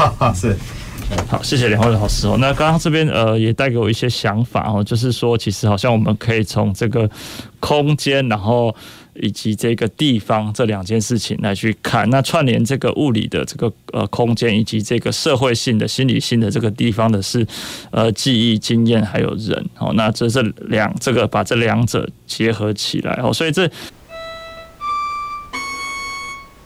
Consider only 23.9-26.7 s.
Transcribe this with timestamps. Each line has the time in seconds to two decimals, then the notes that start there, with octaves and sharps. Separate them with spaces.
24.11 E5
24.80 D6
25.54 C#6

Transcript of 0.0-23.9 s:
是好，谢谢两位老师哦。那刚刚这边呃也带给我一些想法哦，就是说其实好像我们可以从这个空间，然后。以及这个地方这两件事情来去看，那串联这个物理的这个呃空间，以及这个社会性的、心理性的这个地方的是呃记忆、经验还有人。哦，那这是两这个把这两者结合起来哦，所以这